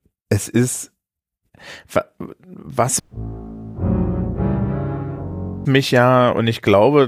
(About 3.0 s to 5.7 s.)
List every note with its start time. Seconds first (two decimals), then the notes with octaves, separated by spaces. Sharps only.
3.14 A1
3.78 F1 A#1 F2 A2 F#3
4.33 C#2 A#2 C#3 E3 G3
4.65 G2 C#3 E3
5.16 F#1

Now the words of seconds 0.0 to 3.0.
es ist, was